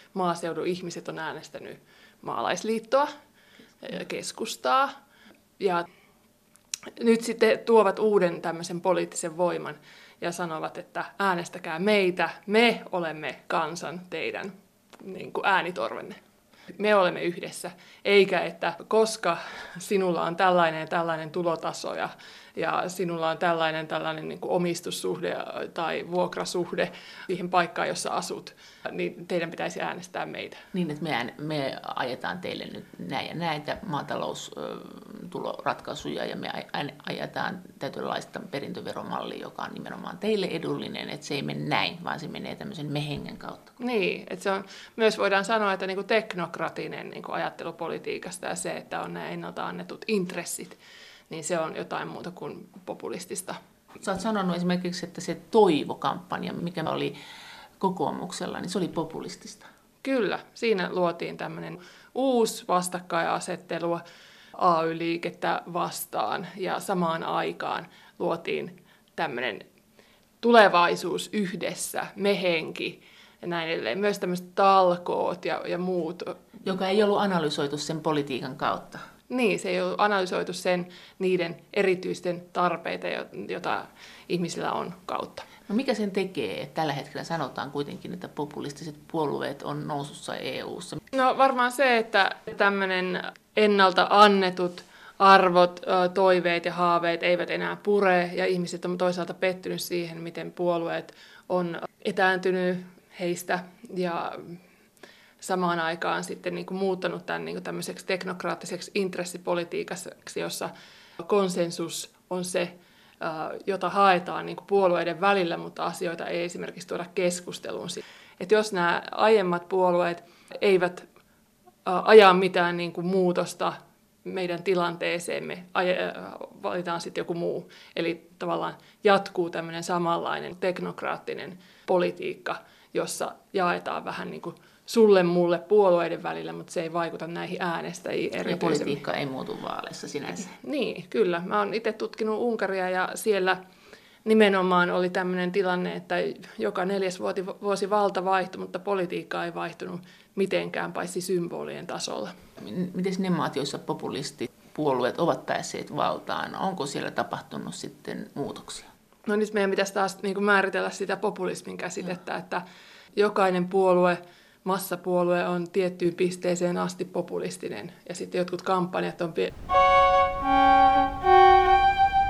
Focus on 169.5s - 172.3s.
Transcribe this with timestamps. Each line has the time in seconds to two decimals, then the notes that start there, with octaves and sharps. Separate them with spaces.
169.71 C#5 F#5
170.43 C#4 G5
171.23 F#4 G5
171.68 G5